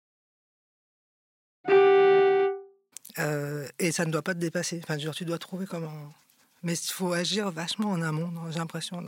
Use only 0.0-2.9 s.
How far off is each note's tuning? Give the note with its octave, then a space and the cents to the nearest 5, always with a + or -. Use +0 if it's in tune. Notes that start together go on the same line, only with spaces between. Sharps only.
G4 +0 F#5 +0